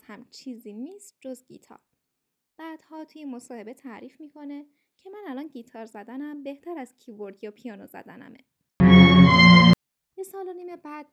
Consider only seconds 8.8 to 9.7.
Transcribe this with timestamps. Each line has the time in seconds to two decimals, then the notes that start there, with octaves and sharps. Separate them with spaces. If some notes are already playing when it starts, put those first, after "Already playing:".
Already playing: F2 C#3 F#3
8.88 C#6
9.27 A#2 F3 C6